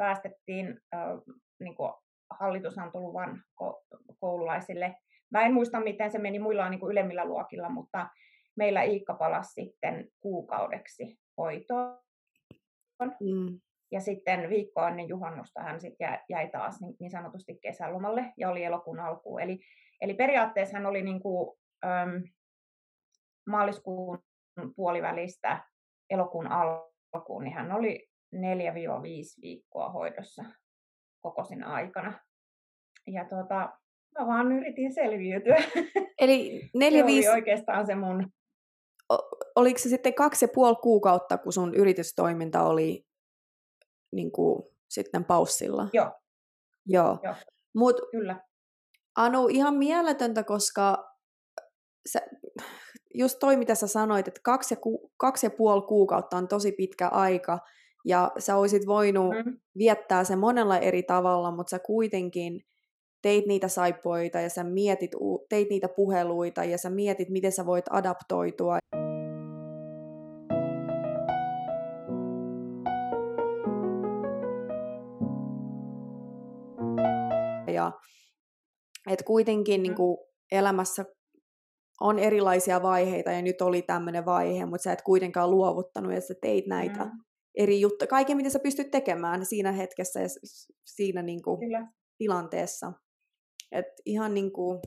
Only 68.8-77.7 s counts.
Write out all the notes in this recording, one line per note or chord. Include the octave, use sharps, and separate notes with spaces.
D#3 A#3 D#5
C#3 E3 B3 E5
E5
D#5
E5
F#5
E5
B2 F#3 B3
F#5
A#4
A#4
B2 G#3 B3 G#4
F#4
G#4
C#5
B4
D#5
C#3 G#3 B3
A#2 A#3
E5
F#5
E5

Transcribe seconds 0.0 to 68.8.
päästettiin uh, niin kuin hallitusantoluvan koululaisille. Mä en muista, miten se meni muilla niin kuin ylemmillä luokilla, mutta meillä Iikka palasi sitten kuukaudeksi hoitoon. Mm. Ja sitten viikko ennen juhannusta hän sitten jäi taas niin, niin sanotusti kesälomalle ja oli elokuun alkuun. Eli, eli periaatteessa hän oli niin kuin, äm, maaliskuun puolivälistä elokuun alkuun, niin hän oli 4-5 viikkoa hoidossa koko sinä aikana. Ja tuota, mä vaan yritin selviytyä. Eli 4 5 oli oikeastaan se mun... oliko se sitten kaksi ja puoli kuukautta, kun sun yritystoiminta oli niin kuin, sitten paussilla? Joo. Joo. Joo. Mut, Kyllä. Anu, ihan mieletöntä, koska sä, just toi, mitä sä sanoit, että kaksi ja, ku, kaksi ja puoli kuukautta on tosi pitkä aika, ja sä olisit voinut mm. viettää sen monella eri tavalla, mutta sä kuitenkin teit niitä saippoita ja sä mietit, teit niitä puheluita ja sä mietit, miten sä voit adaptoitua